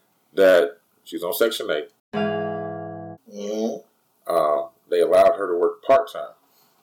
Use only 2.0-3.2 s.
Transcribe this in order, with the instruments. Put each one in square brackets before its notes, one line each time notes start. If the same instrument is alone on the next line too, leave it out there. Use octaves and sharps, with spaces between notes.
[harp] G#2 E3 F5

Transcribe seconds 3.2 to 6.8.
mm Um, they allowed her to work part time.